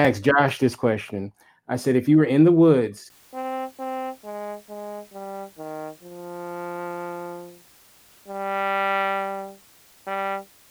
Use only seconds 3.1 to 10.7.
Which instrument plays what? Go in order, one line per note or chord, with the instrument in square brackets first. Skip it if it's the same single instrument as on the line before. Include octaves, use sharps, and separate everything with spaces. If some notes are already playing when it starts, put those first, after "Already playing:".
[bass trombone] C4
C4
G#3
G#3
G3
D#3
F3
G3
G3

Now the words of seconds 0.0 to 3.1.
asked Josh this question. I said, if you were in the woods